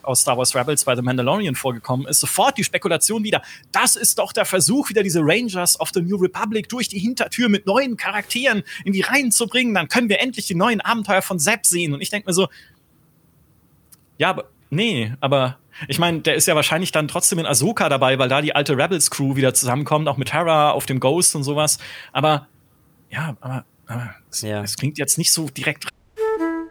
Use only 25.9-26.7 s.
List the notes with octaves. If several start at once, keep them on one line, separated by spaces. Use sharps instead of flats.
A4
E4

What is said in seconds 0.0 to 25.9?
aus Star Wars Rebels bei The Mandalorian vorgekommen ist, sofort die Spekulation wieder, das ist doch der Versuch, wieder diese Rangers of the New Republic durch die Hintertür mit neuen Charakteren in die Reihen zu bringen. Dann können wir endlich die neuen Abenteuer von Zap sehen. Und ich denke mir so, ja, aber nee, aber ich meine, der ist ja wahrscheinlich dann trotzdem in Ahsoka dabei, weil da die alte Rebels Crew wieder zusammenkommt, auch mit Hera auf dem Ghost und sowas. Aber ja, aber es, ja. es, klingt jetzt nicht so direkt